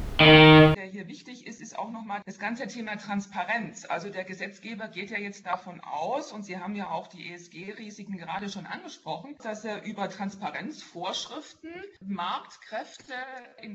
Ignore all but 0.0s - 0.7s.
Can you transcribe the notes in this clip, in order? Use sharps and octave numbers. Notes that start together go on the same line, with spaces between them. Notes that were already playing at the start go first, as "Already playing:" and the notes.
D#3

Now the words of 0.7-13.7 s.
der hier wichtig ist, ist auch nochmal das ganze Thema Transparenz. Also der Gesetzgeber geht ja jetzt davon aus, und Sie haben ja auch die ESG-Risiken gerade schon angesprochen, dass er über über Transparenzvorschriften Marktkräfte in